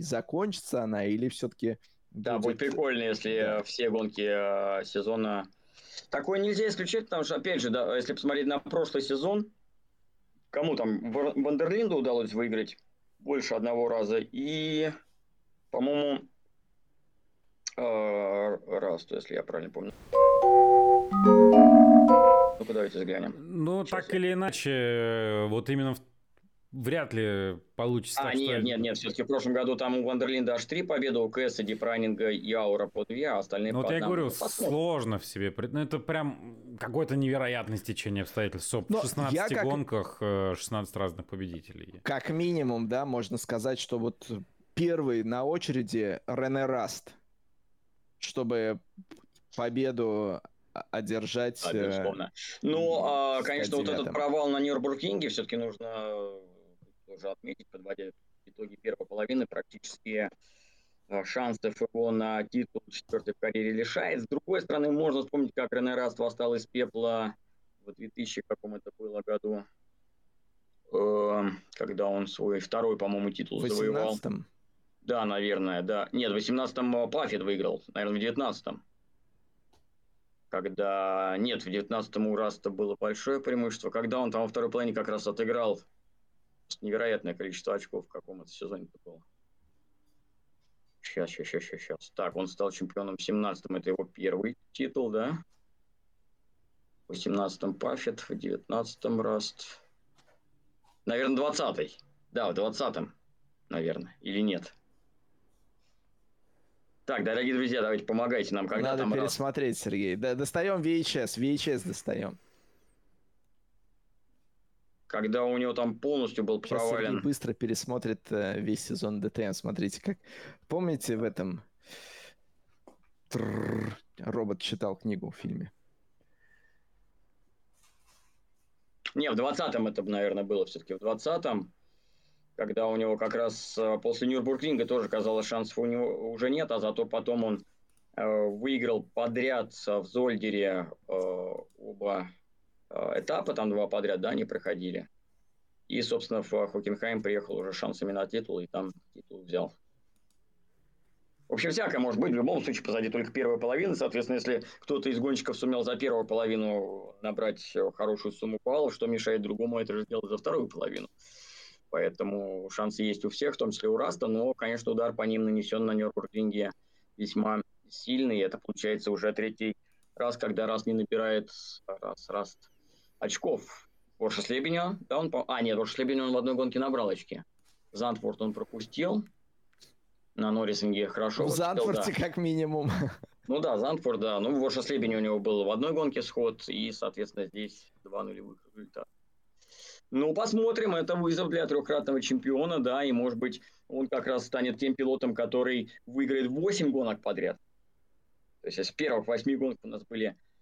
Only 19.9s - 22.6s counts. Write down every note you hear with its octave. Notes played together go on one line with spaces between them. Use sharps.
B4 C#5 C6
F#4 B4 G5
G3 D#6
A#3 G#4 C5 A#5
A#3 B3 D4 D#5 E5 F#5
B4 C5 F5 B5 E6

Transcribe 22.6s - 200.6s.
Ну-ка, давайте взглянем. Ну, Сейчас так я... или иначе, вот именно в вряд ли получится. А, так, нет, что... нет, нет, все-таки в прошлом году там у Вандерлинда аж три победы, у КС, Дипрайнинга и Аура по две, а остальные ну, по вот я говорю, Посмотрим. сложно в себе. Ну, это прям какое-то невероятное стечение обстоятельств. В 16 я как... гонках 16 э, разных победителей. Как минимум, да, можно сказать, что вот первый на очереди Рене Раст– чтобы победу одержать. Да, безусловно. Ну, а, конечно, вот этот провал на Нюрбургинге все-таки нужно э, тоже отметить, подводя итоги первой половины, практически э, шансов его на титул четвертой в карьере лишает. С другой стороны, можно вспомнить, как Рене Раст восстал из пепла в 2000 каком это было году, э, когда он свой второй, по-моему, титул 18 завоевал. Да, наверное, да. Нет, в 18-м Паффет выиграл, наверное, в 19-м. Когда... Нет, в 19-м у Раста было большое преимущество. Когда он там во второй половине как раз отыграл невероятное количество очков в каком-то сезоне это было. Сейчас, сейчас, сейчас, сейчас. Так, он стал чемпионом в 17-м. Это его первый титул, да? В 18-м Паффет, в 19-м Раст. Наверное, 20-й. Да, в 20-м, наверное. Или нет? Так, дорогие друзья, давайте помогайте нам, когда Надо там пересмотреть, раз... Сергей. Да, достаем VHS, VHS достаем. Когда у него там полностью был Сейчас провален. Сергей быстро пересмотрит э, весь сезон ДТМ. Смотрите, как... Помните в этом... Трррр... Робот читал книгу в фильме. Не, в 20-м это, наверное, было все-таки. В 20-м когда у него как раз э, после Нюрбургринга тоже казалось шансов у него уже нет, а зато потом он э, выиграл подряд в Зольдере э, оба этапа, там два подряд, да, они проходили. И, собственно, в Хоккенхайм приехал уже шансами на титул, и там титул взял. В общем, всякое может быть. В любом случае, позади только первая половина. Соответственно, если кто-то из гонщиков сумел за первую половину набрать хорошую сумму баллов, что мешает другому это же сделать за вторую половину. Поэтому шансы есть у всех, в том числе у Раста, но, конечно, удар по ним нанесен на Нюрбургринге весьма сильный. Это получается уже третий раз, когда Раст не набирает раз, Раст очков. Орша Слебеня, да, он... А, нет, Орша Слебеня он в одной гонке набрал очки. Зандфорд он пропустил. На Норрисинге хорошо. В Зандфорте да. как минимум. Ну да, Зандфорд, да. Ну, в Орша Слебене у него был в одной гонке сход, и, соответственно, здесь два нулевых результата. Ну, посмотрим. Это вызов для трехкратного чемпиона, да, и, может быть, он как раз станет тем пилотом, который выиграет 8 гонок подряд. То есть, если первых 8 гонках у нас были